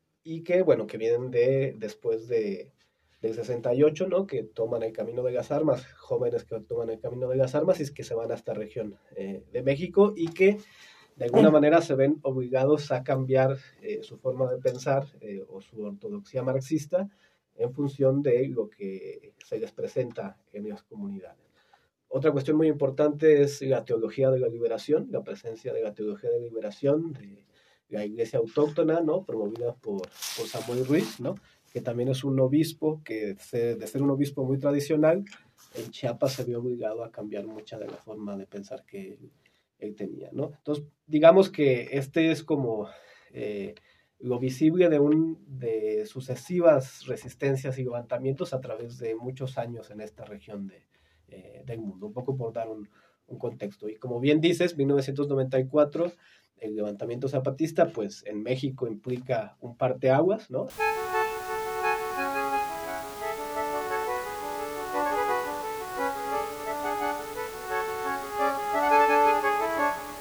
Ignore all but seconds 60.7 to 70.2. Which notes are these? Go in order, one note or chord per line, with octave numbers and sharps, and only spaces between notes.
A4 G#5
F#4
A4 A5
F#4
A4
F#4
A4 G#5
F#4
C#4 G#5
G#4 G#5
G#4 G#5
E4
C#4 F#5
G#4
A4 E5
D4
A4 E5
F#4 D5
A4 C#5
F#4 B4
G#4
D4
A4
F#4
D4 B4
C#5
G#4
B4
F#4 B4
D4
A4
F#4
C#4 B4
G#4
A4 D5
D4
D4 E5
G#4 F#5
D4 F#5
A4
A4 B4
F#4
A4 C#5
F#4
C#4 C#5
G#4
C#4 D5
G#4
D4 E5
F#5
A4 G#5
A5
D4 G#5
G#4 G#5
G#4 C#5
E4 A4
D4 C#5
G#4